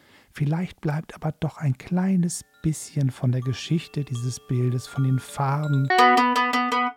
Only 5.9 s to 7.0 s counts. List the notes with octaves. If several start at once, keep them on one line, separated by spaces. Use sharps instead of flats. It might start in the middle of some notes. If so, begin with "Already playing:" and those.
Already playing: F#4
B3
B3
B3
B3
B3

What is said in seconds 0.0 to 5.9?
Vielleicht bleibt aber doch ein kleines bisschen von der Geschichte dieses Bildes, von den Farben,